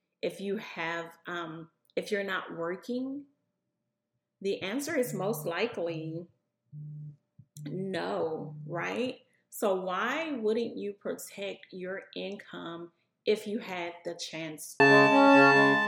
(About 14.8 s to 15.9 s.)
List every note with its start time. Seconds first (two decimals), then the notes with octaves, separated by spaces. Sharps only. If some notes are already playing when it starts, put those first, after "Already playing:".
Already playing: C#3 A5
14.89 G#3
15.11 C#4
15.34 C#3
15.55 G#3